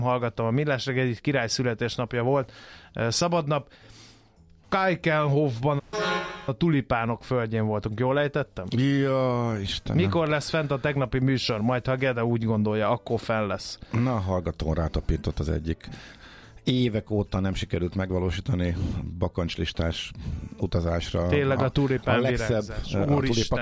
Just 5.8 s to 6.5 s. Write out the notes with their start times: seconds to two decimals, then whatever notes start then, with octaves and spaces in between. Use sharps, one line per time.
5.93 G#3
5.97 F3
6.02 F#3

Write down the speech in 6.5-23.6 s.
a tulipánok földjén voltunk, jól ejtettem? Ja, Istenem. Mikor lesz fent a tegnapi műsor? Majd ha Gede úgy gondolja, akkor fel lesz. Na, hallgatón rátapított az egyik évek óta nem sikerült megvalósítani bakancslistás utazásra. Tényleg a, a tulipán virágzás. A tulipán,